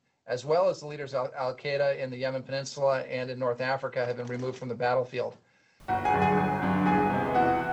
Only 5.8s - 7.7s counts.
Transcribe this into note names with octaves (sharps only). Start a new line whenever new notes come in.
G1 F#4 F#5
G#4 G#5
G2 D3 F#3
G#4 G#5
G1
G2 D3 F#3
E2 G#4 G#5
C3 E3 G#3 B3
E2 F#4 F#5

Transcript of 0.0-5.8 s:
as well as the leaders of Al Qaeda in the Yemen Peninsula and in North Africa, have been removed from the battlefield.